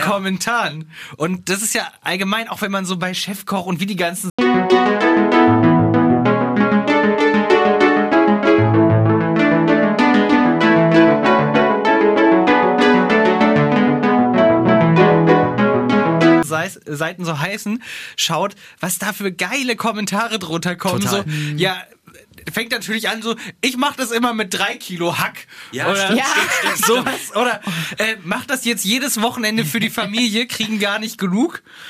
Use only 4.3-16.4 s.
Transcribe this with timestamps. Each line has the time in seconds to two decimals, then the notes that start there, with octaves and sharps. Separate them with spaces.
4.39 B3 F#4
4.54 F#3
4.70 B3 F#4
4.86 G#3
5.01 B3 E4 A4
5.17 G#3
5.32 B3 E4 A4
5.47 A2
5.63 E3 B3
5.79 A2
5.94 E3 B3
6.10 B2
6.25 G#3 C#4
6.41 B2
6.56 G#3 C#4
6.71 G#3
6.87 D4 A4
7.03 G#3
7.18 D4 A4
7.34 G#3
7.50 D4 F#4 A4
7.65 G#3
7.80 D4 F#4 A4
7.96 G#3
8.12 C#4 E4 G#4
8.28 G#3
8.43 C#4 E4 G#4
8.58 A2
8.74 E3 A3
8.90 A2
9.05 E3 A3
9.20 E3
9.36 A3 D4
9.52 E3
9.68 A3 D4
9.83 G#3
9.99 B3 D4
10.14 G#3
10.29 B3 D4
10.45 E3
10.61 A3 E4 B4
10.76 E3
10.91 A3 E4 B4
11.08 D3
11.23 A3 C#4 F#4 B4
11.39 D3
11.54 A3 C#4 F#4 B4
11.70 G#3
11.85 C#4 E4 A4
12.01 G#3
12.16 C#4 E4 A4
12.32 F#3
12.47 B3 D4 G#4 B4
12.63 F#3
12.78 B3 D4 G#4 B4
12.94 F#3
13.09 A3 D4 A4
13.25 F#3
13.40 A3 D4 A4
13.56 D3
13.72 G#3 B3
13.87 D3
14.03 G#3 B3
14.18 B2
14.34 F#3 A3 E4
14.49 B2
14.65 F#3 A3 E4
14.81 E3
14.96 G#3 D4 F#4 B4
15.12 E3
15.27 G#3 D4 F#4 B4
15.43 B2
15.58 G#3 C#4
15.74 B2
15.89 G#3 C#4
16.05 E3
16.21 B3 E4 B4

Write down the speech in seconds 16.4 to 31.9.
Seis- Seiten so heißen, schaut, was da für geile Kommentare drunter kommen. Total. So, ja, fängt natürlich an so, ich mache das immer mit drei Kilo Hack. Ja, oder stimmt, Ja. stimmt, stimmt, sowas. Oder äh, macht das jetzt jedes Wochenende für die Familie, kriegen gar nicht genug.